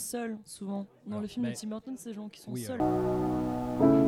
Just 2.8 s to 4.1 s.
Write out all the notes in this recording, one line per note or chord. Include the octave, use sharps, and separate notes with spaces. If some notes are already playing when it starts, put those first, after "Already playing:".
Already playing: B1 B2 B3 F#4
C#3 A3 C#4 E4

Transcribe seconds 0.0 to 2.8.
seuls, souvent. Dans Alors, films mais- de Tim Burton, c'est des gens qui sont oui, seuls.